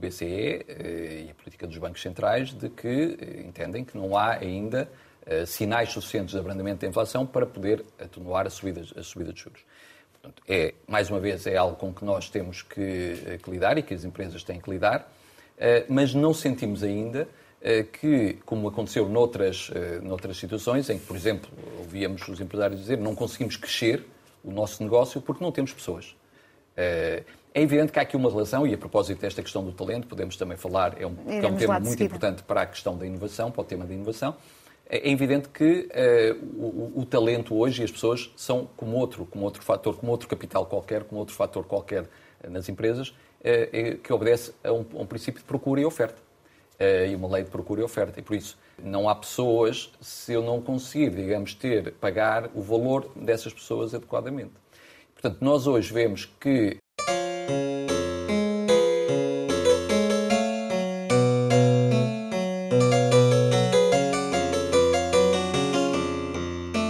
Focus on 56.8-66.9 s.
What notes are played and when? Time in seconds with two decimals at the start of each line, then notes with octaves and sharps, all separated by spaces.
56.99 D5
57.07 F3 C#5 F5
57.48 C#3
57.88 F2 A4 C#5
58.29 G#3
58.68 F3 G#4 B4
59.09 C#3
59.49 F2 A4 C#5
59.65 B4
59.69 A4 C#5
59.89 G#3 A4 C#5
60.10 A4 C#5
60.30 A3 C#5 F5
60.70 F#3
61.10 B2 D5 F#5
61.50 B2 C#5 F5
61.91 A3
62.32 F#3
62.71 B2
62.80 D5
62.92 C#5 F5
63.12 B2 B4 D5
63.31 A4 C#5
63.52 F#3 F#4 A4
63.73 G#4 B4
63.92 C#3 C#5 F5
64.13 D5 F#5
64.32 F2 C#5 F5
64.53 A4 C#5
64.72 F2 B4 D5
64.93 C#5 F5
65.13 F#3 B4 D5
65.33 D4 F#4
65.54 C#3 D4 F#4
65.73 C#4 F4
65.94 F2 D4
66.35 F2
66.74 A3 D4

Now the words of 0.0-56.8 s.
BCE eh, e a política dos bancos centrais, de que eh, entendem que não há ainda sinais suficientes de abrandamento da inflação para poder atenuar a subida, a subida de juros. Portanto, é, mais uma vez, é algo com que nós temos que, que lidar e que as empresas têm que lidar, mas não sentimos ainda que, como aconteceu noutras, noutras situações, em que, por exemplo, ouvíamos os empresários dizer não conseguimos crescer o nosso negócio porque não temos pessoas. É evidente que há aqui uma relação, e a propósito desta questão do talento, podemos também falar, é um, é um tema muito importante para a questão da inovação, para o tema da inovação. É, é evidente que uh, o, o, talento hoje e as pessoas são como outro, como outro fator, como outro capital qualquer, como outro fator qualquer nas empresas, uh, que obedece a um, a um, princípio de procura e oferta. Uh, e uma lei de procura e oferta. E por isso, não há pessoas se eu não conseguir, digamos, ter, pagar o valor dessas pessoas adequadamente. Portanto, nós hoje vemos que